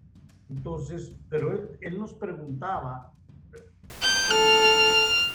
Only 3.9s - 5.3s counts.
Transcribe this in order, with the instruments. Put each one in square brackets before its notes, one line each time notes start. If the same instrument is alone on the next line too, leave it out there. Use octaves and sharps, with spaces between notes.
[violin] G6
[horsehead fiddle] A4 [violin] F6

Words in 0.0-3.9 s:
Entonces, pero él, nos preguntaba